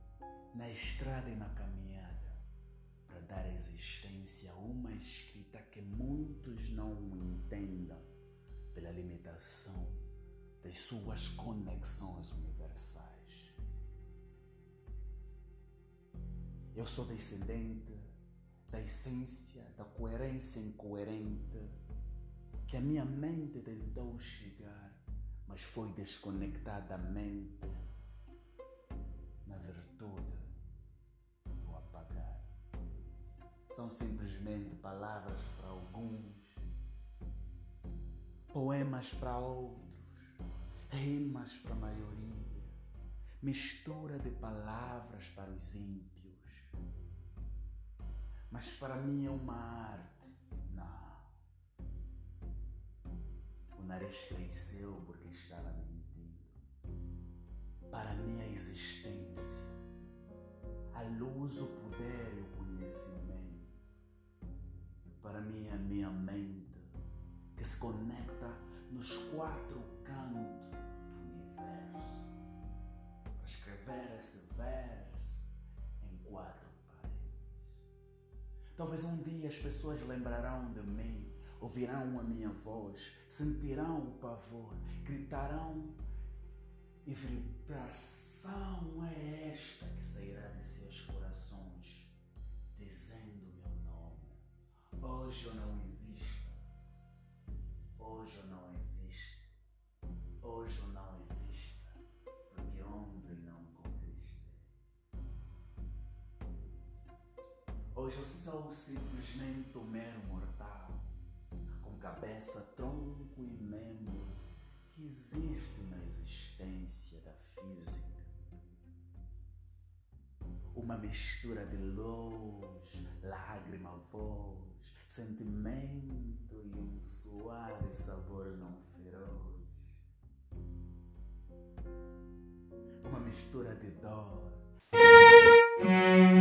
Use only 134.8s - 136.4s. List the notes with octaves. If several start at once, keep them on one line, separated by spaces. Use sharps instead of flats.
A#4
F#3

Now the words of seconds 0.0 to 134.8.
na estrada e na caminhada, para dar existência a uma escrita que muitos não entendam pela limitação das suas conexões universais. Eu sou descendente da essência da coerência incoerente que a minha mente tentou chegar, mas foi desconectada a mente na virtude do apagar. São simplesmente palavras para alguns, poemas para outros, rimas para a maioria, mistura de palavras para os ímpios. Mas para mim é uma arte, não o nariz cresceu porque estava mentindo. Para minha existência, a luz, o poder e o conhecimento. Para mim, a minha mente, que se conecta nos quatro cantos do universo. Para escrever esse verso em quatro. Talvez um dia as pessoas lembrarão de mim ouvirão a minha voz, sentirão o pavor, gritarão E vibração é esta que sairá de seus corações, dizendo meu nome. Hoje eu não existo. Hoje eu não existo. Hoje eu sou simplesmente um mero mortal, com cabeça, tronco e membro que existe na existência da física. Uma mistura de luz, lágrima, voz, sentimento e um suave sabor não feroz. Uma mistura de dor,